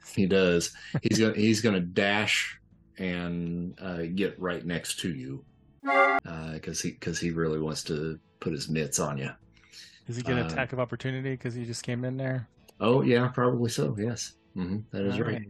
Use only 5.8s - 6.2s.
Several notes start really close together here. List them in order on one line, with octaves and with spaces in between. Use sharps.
C#4 F5 G4